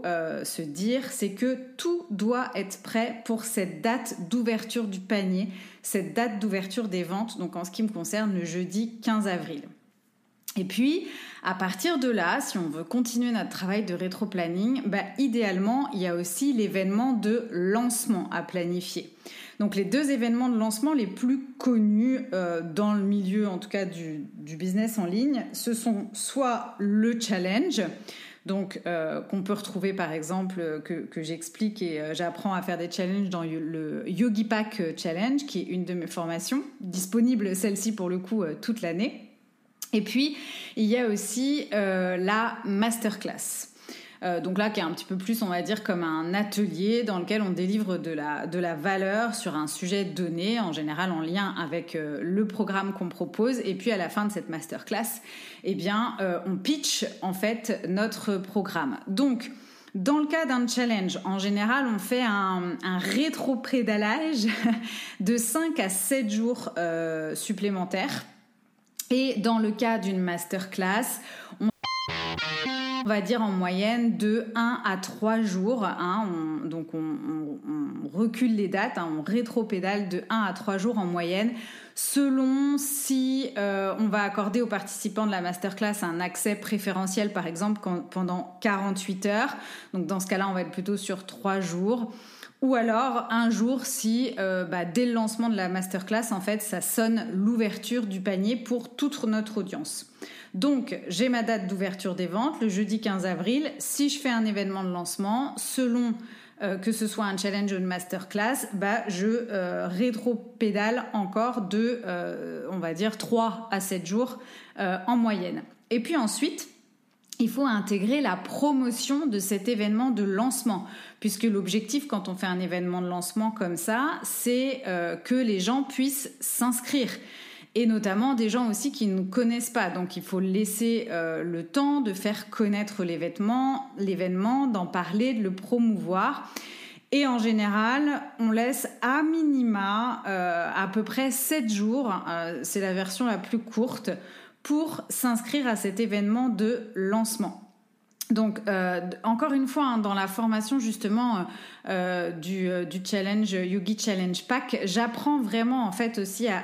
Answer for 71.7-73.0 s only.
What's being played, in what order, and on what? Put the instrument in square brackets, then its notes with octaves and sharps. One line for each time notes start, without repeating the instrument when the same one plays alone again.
[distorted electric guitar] C6
E2
A#4 D#5
C4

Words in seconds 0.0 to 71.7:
euh, se dire, c'est que tout doit être prêt pour cette date d'ouverture du panier, cette date d'ouverture des ventes, donc en ce qui me concerne, le jeudi 15 avril. Et puis, à partir de là, si on veut continuer notre travail de rétro-planning, bah, idéalement, il y a aussi l'événement de lancement à planifier. Donc les deux événements de lancement les plus connus euh, dans le milieu, en tout cas du, business en ligne, ce sont soit le challenge, donc euh, qu'on peut retrouver par exemple que, que j'explique et euh, j'apprends à faire des challenges dans le Yogi Pack Challenge, qui est une de mes formations, disponible celle-ci pour le coup toute l'année. Et puis, il y a aussi euh, la masterclass. Euh, donc là, qui est un petit peu plus, on va dire, comme un atelier dans lequel on délivre de la, de la valeur sur un sujet donné, en général en lien avec euh, le programme qu'on propose. Et puis à la fin de cette masterclass, eh bien, on pitch en fait notre programme. Donc, dans le cas d'un challenge, en général, on fait un, un rétro-prédalage de 5 à 7 jours supplémentaires et dans le cas d'une masterclass, on